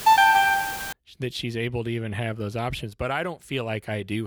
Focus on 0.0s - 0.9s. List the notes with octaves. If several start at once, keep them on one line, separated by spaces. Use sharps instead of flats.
A5
G5
G5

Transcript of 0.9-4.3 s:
that she's able to even have those options, but I don't feel like I do